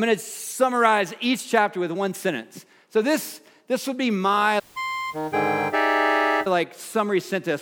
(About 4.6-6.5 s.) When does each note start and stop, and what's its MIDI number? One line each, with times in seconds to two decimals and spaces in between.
4.76 5.10 84
5.14 5.27 51
5.33 5.68 44
5.33 5.68 50
5.33 5.68 51
5.33 5.68 68
5.33 5.68 79
5.73 6.40 63
5.73 6.40 67
5.73 6.40 68
5.73 6.40 74
5.73 6.40 76